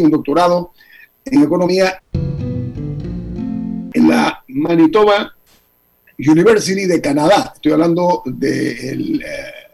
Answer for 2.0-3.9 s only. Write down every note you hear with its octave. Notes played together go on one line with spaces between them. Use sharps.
F#2 C#3 E3 F3
G2 B2 B3
G#1 D3
A#1 F3
F3 A3 C4